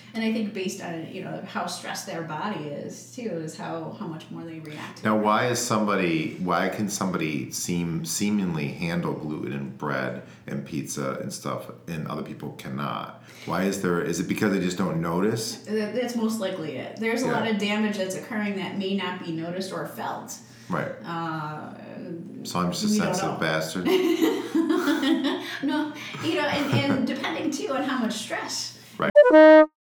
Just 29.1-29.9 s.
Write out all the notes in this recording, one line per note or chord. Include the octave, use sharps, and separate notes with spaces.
D5
B4
D#4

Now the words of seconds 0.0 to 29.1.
And I think based on you know how stressed their body is too is how how much more they react. to Now, why is somebody? Why can somebody seem seemingly handle gluten in bread and pizza and stuff, and other people cannot? Why is there? Is it because they just don't notice? That's most likely it. There's a Yeah. lot of damage that's occurring that may not be noticed or felt. Right. Uh, So I'm just a sensitive bastard. no, you know, and, and depending too on how much stress Right.